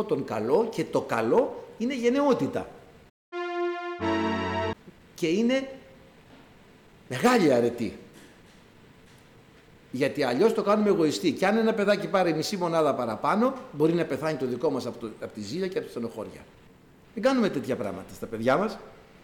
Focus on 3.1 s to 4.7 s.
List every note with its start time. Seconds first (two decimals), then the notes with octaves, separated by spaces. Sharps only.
3.32 F4
3.99 F#2 A3 E4 A#5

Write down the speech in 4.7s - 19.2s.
Και είναι μεγάλη αρετή. Γιατί αλλιώς το κάνουμε εγωιστή. Και αν ένα παιδάκι πάρει μισή μονάδα παραπάνω, μπορεί να πεθάνει το δικό μας από, από τη ζήλια και από τη στενοχώρια. Δεν κάνουμε τέτοια πράγματα στα παιδιά μας.